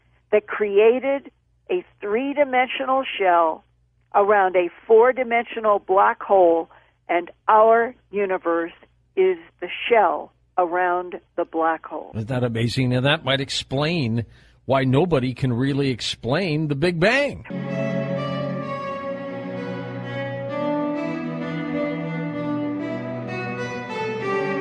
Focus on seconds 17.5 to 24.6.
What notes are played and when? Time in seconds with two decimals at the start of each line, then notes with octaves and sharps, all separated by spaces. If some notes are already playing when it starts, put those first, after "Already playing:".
Already playing: C#3 F#3 A3 C#4
17.70 E5
18.16 D5
18.62 B2 F#3 C#4 C#5
19.55 B4
20.02 C#4
20.48 E3 B3 D4
20.95 E4
21.41 D4
21.72 D4
22.03 D4
22.34 B2 G3 B3 D4
22.80 E4
23.27 F#4
23.58 B4
23.89 A4
24.20 D3 G3 C#4 G4